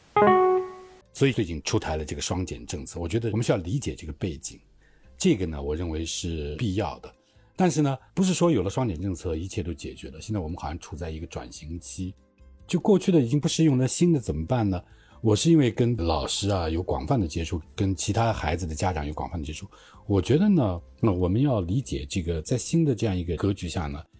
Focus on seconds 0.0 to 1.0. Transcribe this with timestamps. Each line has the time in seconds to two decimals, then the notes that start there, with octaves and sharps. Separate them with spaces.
0.16 G#4
0.22 G#3
0.27 F#4